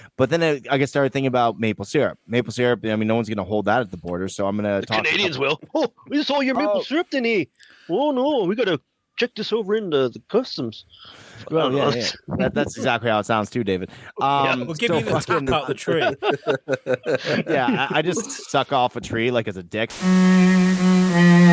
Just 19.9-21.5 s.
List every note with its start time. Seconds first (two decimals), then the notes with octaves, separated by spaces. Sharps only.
20.01 F#3
20.76 F#3
21.12 F3